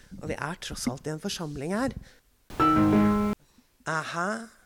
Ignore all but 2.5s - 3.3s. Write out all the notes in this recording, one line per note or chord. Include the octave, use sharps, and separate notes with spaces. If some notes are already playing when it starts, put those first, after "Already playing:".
D#3 E6
G#2
G#3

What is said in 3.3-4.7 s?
Aha,